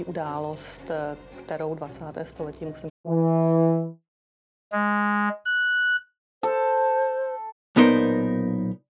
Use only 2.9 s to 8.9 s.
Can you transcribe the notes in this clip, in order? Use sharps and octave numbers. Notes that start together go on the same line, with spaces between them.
E3
G#3
F#6
A4 C5
B1 A#2 B3 D#4 A#4 C5